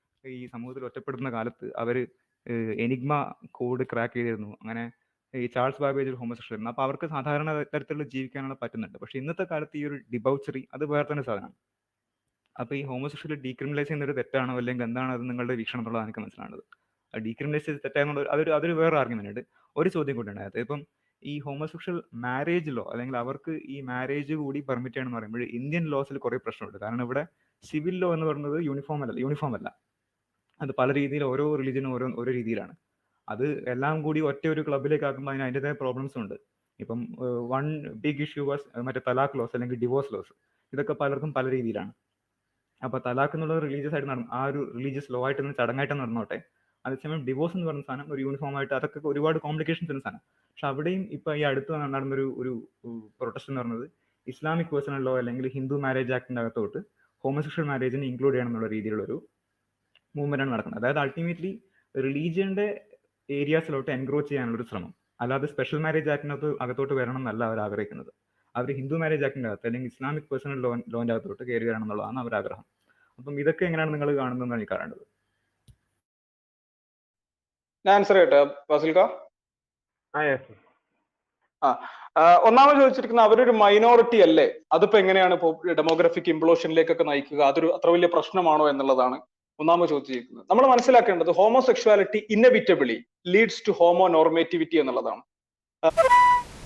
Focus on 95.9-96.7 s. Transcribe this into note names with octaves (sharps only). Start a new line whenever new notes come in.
E5
C5
B5